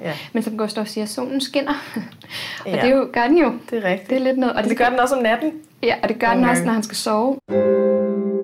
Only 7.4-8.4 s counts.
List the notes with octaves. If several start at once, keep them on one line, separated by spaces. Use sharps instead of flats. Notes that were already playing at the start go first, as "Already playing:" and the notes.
G3 G#3 E4 G4 C5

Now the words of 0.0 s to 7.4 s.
ja. Men som Gustav siger, solen skinner. og Ja. det er jo, gør den jo. Det er rigtigt. Det er lidt noget. Og Og det gør den også om natten. Ja, og det gør den Nogle også, når han skal sove.